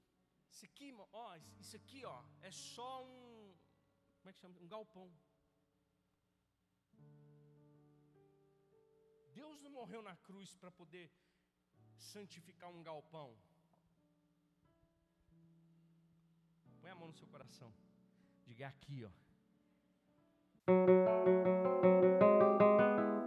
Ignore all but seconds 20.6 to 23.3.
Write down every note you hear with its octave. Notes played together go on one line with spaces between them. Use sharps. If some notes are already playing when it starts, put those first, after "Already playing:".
F#3
F#3
A3
F#3
F#3
C4
F#3
F#3
G#3
G4
G#3
B3
E4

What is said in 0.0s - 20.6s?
Isso aqui, ó, isso aqui, ó, é só um, como é que chama? Um galpão. Deus não morreu na cruz para poder santificar um galpão. Põe a mão no seu coração. Diga aqui, ó.